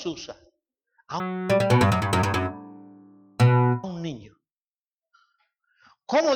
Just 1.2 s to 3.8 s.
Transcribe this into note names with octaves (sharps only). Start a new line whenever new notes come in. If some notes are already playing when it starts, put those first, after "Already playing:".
Already playing: F#3
G3
G3
B2
G2
F#2
G2
F#2
G2
F#2
B2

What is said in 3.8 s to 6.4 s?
un niño. ¿Cómo